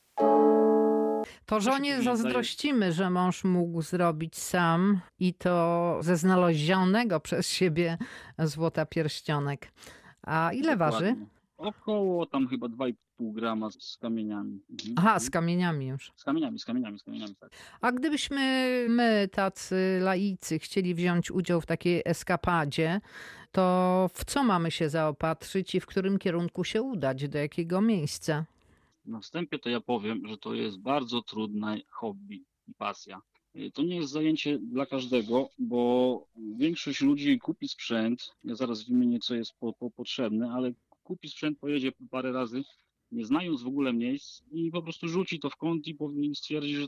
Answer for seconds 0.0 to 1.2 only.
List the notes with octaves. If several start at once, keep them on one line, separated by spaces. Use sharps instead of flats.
A3 D4 A4 C#5 E5 G#5